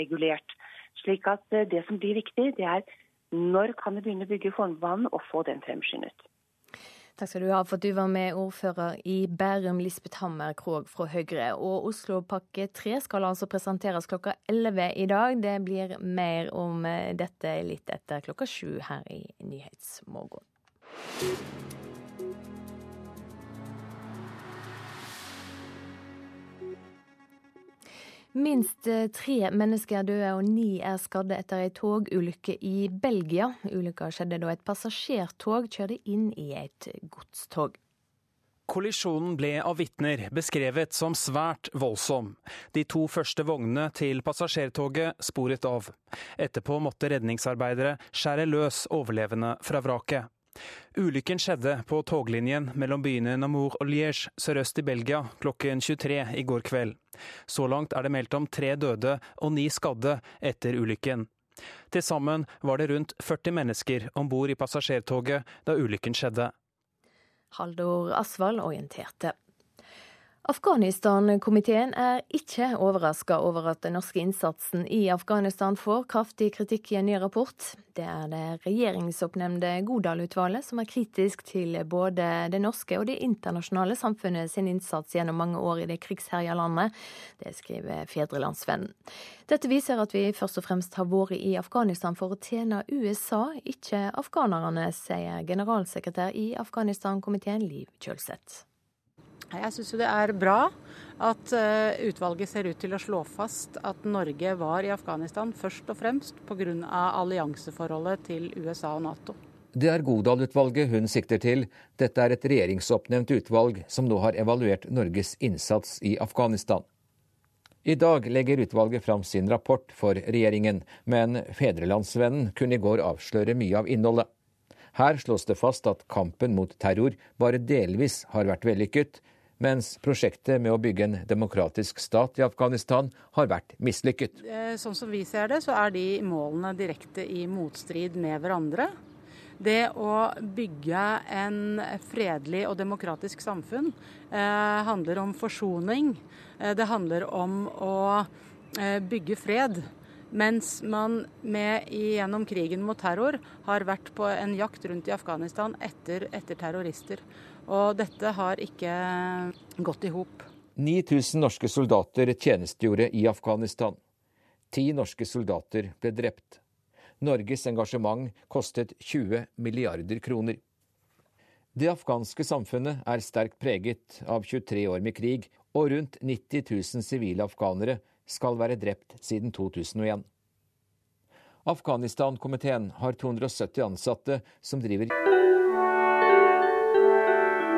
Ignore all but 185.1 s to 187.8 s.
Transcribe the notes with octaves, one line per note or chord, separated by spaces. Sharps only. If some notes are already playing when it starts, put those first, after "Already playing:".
Already playing: E4 B4 D5
G4
F#4
A3 D4 F#4
A4
G4
A4
A3 D4 G4 A4 E5 G5
F#4
E4